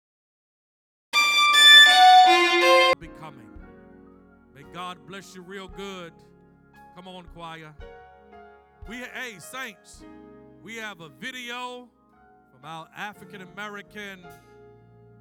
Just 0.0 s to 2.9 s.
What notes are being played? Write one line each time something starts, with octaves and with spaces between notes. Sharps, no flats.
D6
A6
F#5
F4
C5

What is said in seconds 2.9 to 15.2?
becoming. May God bless you real good. Come on, choir. We hey saints, we have a video from our African American